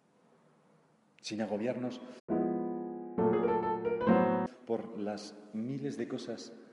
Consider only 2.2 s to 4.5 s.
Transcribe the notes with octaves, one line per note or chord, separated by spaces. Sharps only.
F3 G#3 B3 E4
A#2 F#3 A3 A4
G#4
A#4
A4
A4
A#4
B4
A2 F#3 B3 C5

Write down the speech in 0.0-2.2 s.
sin agobiarnos